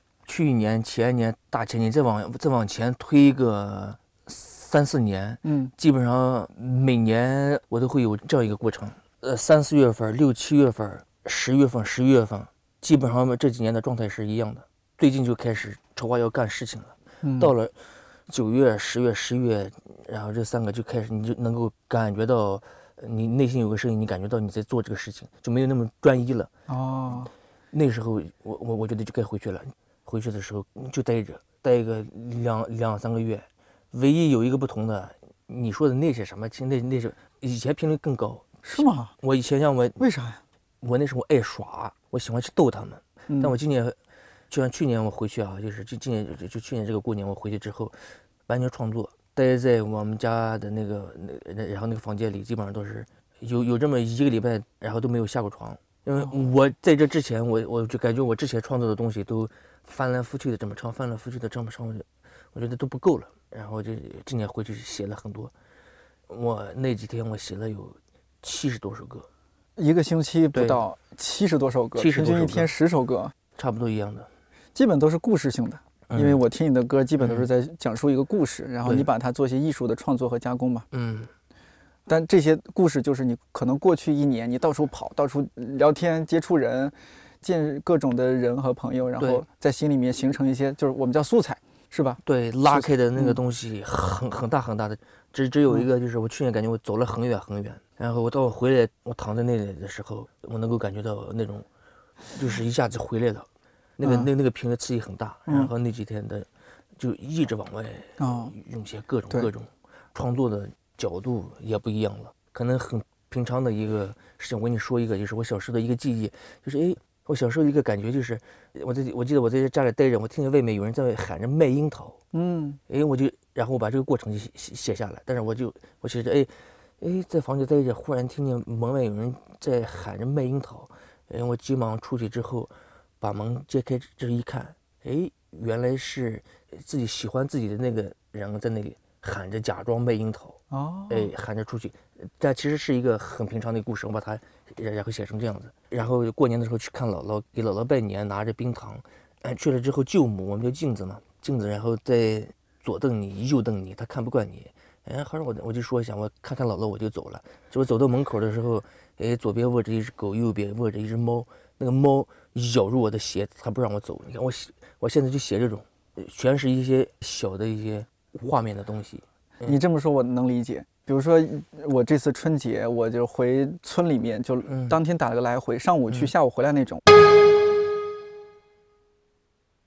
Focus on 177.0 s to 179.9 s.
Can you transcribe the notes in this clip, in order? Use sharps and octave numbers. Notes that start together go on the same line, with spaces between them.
G#4 G#5